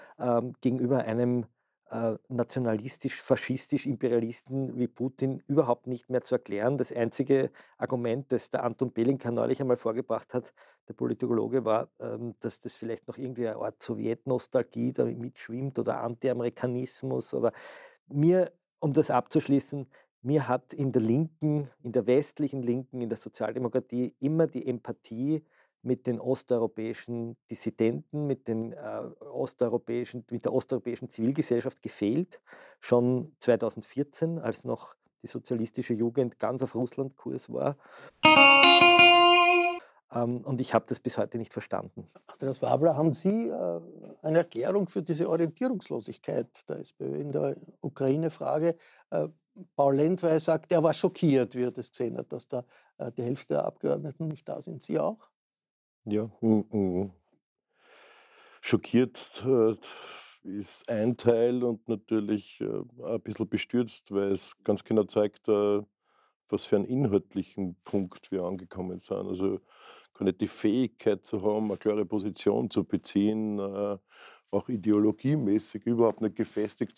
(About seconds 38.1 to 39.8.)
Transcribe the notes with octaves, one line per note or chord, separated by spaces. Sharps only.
D#4
C#4
F4
F4
F4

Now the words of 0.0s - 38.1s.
ähm, gegenüber einem äh, nationalistisch, faschistisch, Imperialisten wie Putin überhaupt nicht mehr zu erklären. Das einzige Argument, das der Anton Belinka neulich einmal vorgebracht hat, der Politologe, war, ähm, dass das vielleicht noch irgendwie eine Art Sowjetnostalgie da mitschwimmt oder Anti-Amerikanismus. Aber mir, um das abzuschließen, mir hat in der Linken, in der westlichen Linken, in der Sozialdemokratie immer die Empathie mit den osteuropäischen Dissidenten, mit, den, äh, osteuropäischen, mit der osteuropäischen Zivilgesellschaft gefehlt. Schon 2014, als noch die sozialistische Jugend ganz auf Russlandkurs war.